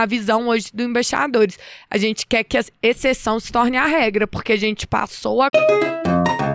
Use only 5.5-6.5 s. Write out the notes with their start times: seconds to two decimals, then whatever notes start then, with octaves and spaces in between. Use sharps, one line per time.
5.54 D#5
5.69 G#4
5.81 E4
6.05 F2
6.26 A#5
6.39 C#2